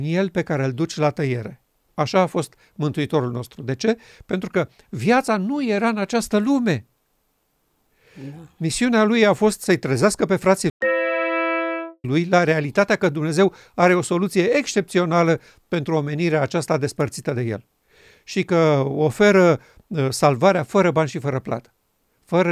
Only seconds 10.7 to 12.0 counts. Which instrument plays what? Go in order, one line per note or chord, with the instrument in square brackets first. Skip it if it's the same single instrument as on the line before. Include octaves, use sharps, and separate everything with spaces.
[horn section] E4 [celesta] C5 A#6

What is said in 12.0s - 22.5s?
lui la realitatea că Dumnezeu are o soluție excepțională pentru omenirea aceasta despărțită de el și că oferă uh, salvarea fără bani și fără plată, fără